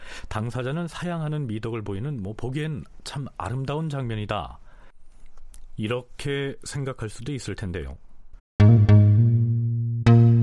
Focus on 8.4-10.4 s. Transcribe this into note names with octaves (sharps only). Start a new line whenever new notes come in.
G#2
A#2
G#2
G#2
A#2
A#2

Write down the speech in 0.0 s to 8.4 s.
당사자는 사양하는 미덕을 보이는 뭐 보기엔 참 아름다운 장면이다. 이렇게 생각할 수도 있을 텐데요.